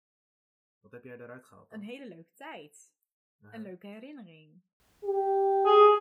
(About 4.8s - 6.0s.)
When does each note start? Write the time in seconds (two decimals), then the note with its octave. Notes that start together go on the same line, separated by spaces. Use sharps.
5.05 G4
5.66 G#4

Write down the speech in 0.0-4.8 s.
Wat heb jij daaruit gehaald dan? Een hele leuke tijd. Ja, Een leuke herinnering.